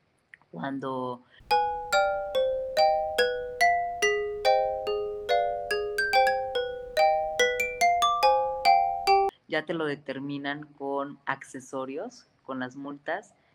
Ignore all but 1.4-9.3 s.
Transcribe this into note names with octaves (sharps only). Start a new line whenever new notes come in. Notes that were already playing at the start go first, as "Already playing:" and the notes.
B4 G#5
D5 G5 F6
C5
D#5 G5
B4 G#6
F5 B6
G#4 B6
C5 D#5 G5
G#4
B4 D5 F5
G#4 G#6
G6
C5 G5
G#6
B4
D#5 G5
B4 B6
D7
F5 C7
D6
C5 G#5
F5 G5
G4 G5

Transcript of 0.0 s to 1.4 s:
cuando